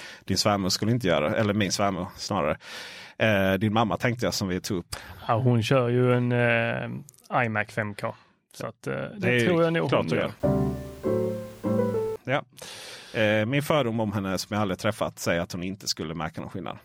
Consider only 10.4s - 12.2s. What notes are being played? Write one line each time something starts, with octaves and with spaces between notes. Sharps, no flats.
D2 C3 G3 D5
A2 F#3 A3 C5
A2 G3 C5
B4
A4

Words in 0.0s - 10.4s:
Din svärmor skulle inte göra eller min svärmor snarare. Eh, din mamma tänkte jag som vi tog upp. Ja, hon kör ju en eh, iMac 5K. Så att, eh, det, är tror jag nog hon gör.